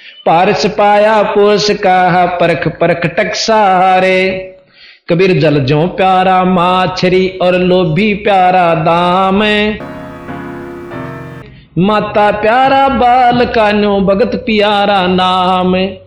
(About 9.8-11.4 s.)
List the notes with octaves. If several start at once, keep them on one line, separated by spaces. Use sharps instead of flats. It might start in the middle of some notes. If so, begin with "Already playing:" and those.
Already playing: F2 C#3 F3 G#3 B3 C#5 D#5
F2 C#3 F3 G#3 B3
F2 C3 D#3 D5 E5